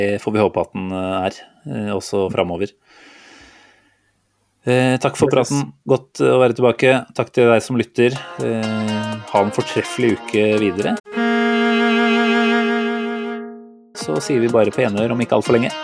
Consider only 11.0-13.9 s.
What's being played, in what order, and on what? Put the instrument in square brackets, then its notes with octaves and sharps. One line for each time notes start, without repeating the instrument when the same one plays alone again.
[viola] A#3 G#4